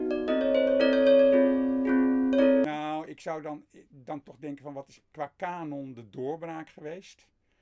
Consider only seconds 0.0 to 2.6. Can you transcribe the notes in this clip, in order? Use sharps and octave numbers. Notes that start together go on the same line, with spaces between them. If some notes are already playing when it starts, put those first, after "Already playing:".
Already playing: B3 D#4 F#4
D5
C4 E4 A4 D#5
C#5
C5
C#5
C4 E4 A4 D5
C#5
C#5
D5
C4 F4 G#4
C4 F4 G#4
C#5
C4 E4 A4 D5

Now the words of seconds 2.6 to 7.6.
Nou, ik zou dan, dan toch denken van wat is qua kanon de doorbraak geweest.